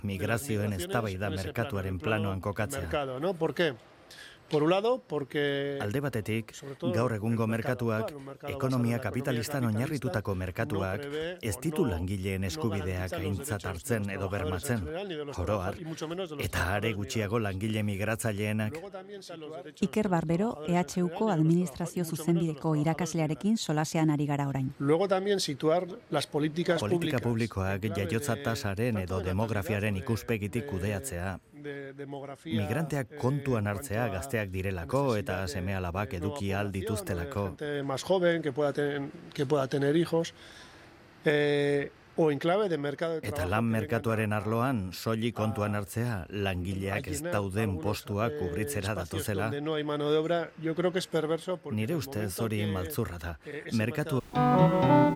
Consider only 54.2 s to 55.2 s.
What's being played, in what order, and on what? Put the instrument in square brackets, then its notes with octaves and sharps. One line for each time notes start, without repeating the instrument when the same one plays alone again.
[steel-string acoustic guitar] D3 [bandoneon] B3
[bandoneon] F#3
[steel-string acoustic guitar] E3
[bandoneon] F#3
[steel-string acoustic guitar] C3
[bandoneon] D4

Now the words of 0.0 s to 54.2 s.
migrazioen eztabaida merkatuaren planoan kokatzea. ¿Por qué? Por un lado, porque alde batetik gaur egungo merkatuak ekonomia kapitalistan oinarritutako merkatuak ez ditu langileen eskubideak aintzat hartzen edo bermatzen. Joroar, eta are gutxiago langile migratzaileenak. Iker Barbero, EHUko administrazio zuzenbideko irakaslearekin solasean ari gara orain. Luego también situar las políticas Politika publikoak jaiotza tasaren edo demografiaren ikuspegitik kudeatzea. Migranteak kontuan hartzea gazteak direlako eta seme alabak eduki aldituztelako. Más joven, que pueda, ten, que pueda tener hijos. Eh, o en clave de mercado de Eta lan merkatuaren arloan soili kontuan hartzea langileak ez dauden postuak kubritzera datuzela. No obra, yo creo que es perverso Nire ustez hori maltzurra da. Merkatu